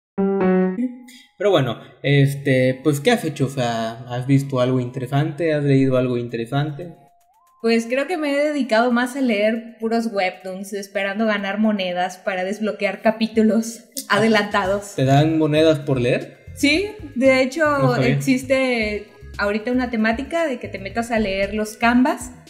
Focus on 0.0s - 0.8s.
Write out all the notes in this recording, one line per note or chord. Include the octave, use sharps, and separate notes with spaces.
G3
F#3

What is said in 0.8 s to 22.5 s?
Pero bueno, este, pues ¿qué has hecho? O sea, ¿has visto algo interesante? ¿Has leído algo interesante? Pues creo que me he dedicado más a leer puros webtoons, esperando ganar monedas para desbloquear capítulos adelantados. ¿Te dan monedas por leer? Sí, de hecho existe ahorita una temática de que te metas a leer los canvas